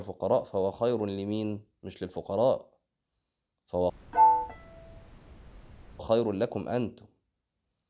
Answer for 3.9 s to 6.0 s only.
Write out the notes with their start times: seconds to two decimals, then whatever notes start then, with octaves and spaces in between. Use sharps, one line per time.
4.13 D#4 B4 F5 A5
4.49 E5